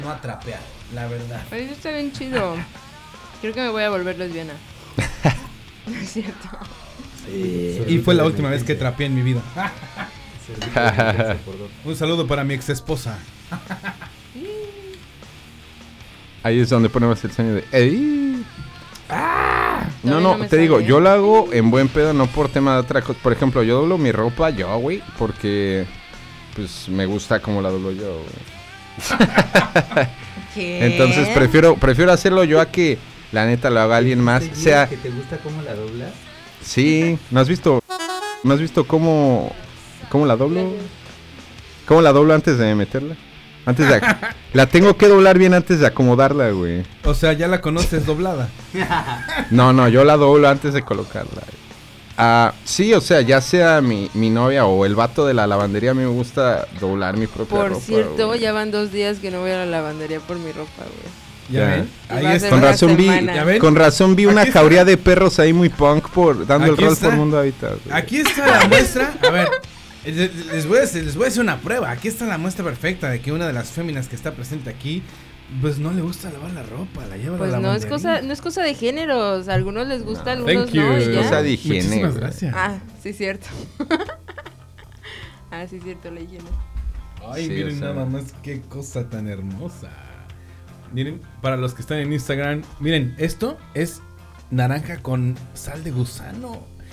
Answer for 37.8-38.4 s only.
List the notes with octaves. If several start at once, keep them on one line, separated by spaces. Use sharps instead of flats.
F#4
E4
F#4
G#4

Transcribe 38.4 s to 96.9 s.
no has visto cómo cómo la doblo? ¿Cómo la doblo antes de meterla? Antes de la tengo que doblar bien antes de acomodarla, güey. O sea, ya la conoces doblada. No, no, yo la doblo antes de colocarla. Ah, sí, o sea, ya sea mi, mi novia o el vato de la lavandería, a mí me gusta doblar mi propia Por ropa. cierto, güey. ya van dos días que no voy a la lavandería por mi ropa, güey. ¿Ya, Ya. ven? Ahí está. Con razón vi. ¿Ya ven? con razón vi una jauría de perros ahí muy punk por dando el rol está. por mundo güey. Aquí está la muestra. A ver, les voy a, hacer- les voy a hacer una prueba. Aquí está la muestra perfecta de que una de las féminas que está presente aquí, pues no le gusta lavar la ropa, la lleva a Pues la no es cosa, no es cosa de géneros. A algunos les gusta, a algunos Thank you. no. ya. Cosa de higiene, Muchísimas gracias. Ah, sí, cierto. ah, sí, cierto, la higiene. Ay, Sí, miren o sea. nada más qué cosa tan hermosa. Miren, para los que están en Instagram, miren, esto es naranja con sal de gusano.